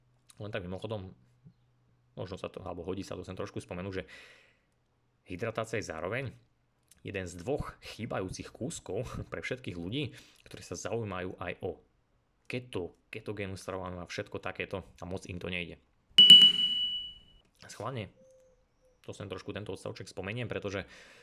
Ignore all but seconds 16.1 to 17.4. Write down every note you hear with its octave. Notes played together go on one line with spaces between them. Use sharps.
F#7
F#7
F#7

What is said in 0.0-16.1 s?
Len tak mimochodom, možno sa to, alebo hodí sa to sem trošku spomenúť, že hydratácia je zároveň jeden z dvoch chýbajúcich kúskov pre všetkých ľudí, ktorí sa zaujímajú aj o keto, ketogénu stravovanie a všetko takéto a moc im to nejde.